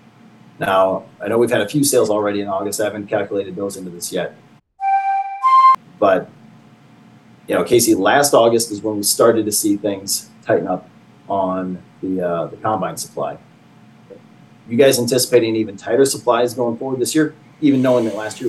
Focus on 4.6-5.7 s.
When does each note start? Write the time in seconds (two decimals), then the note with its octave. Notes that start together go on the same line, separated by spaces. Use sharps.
4.80 G5
5.43 C6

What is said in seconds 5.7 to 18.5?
but you know, Casey, last August is when we started to see things tighten up on the uh, the combine supply. You guys anticipating even tighter supplies going forward this year, even knowing that last year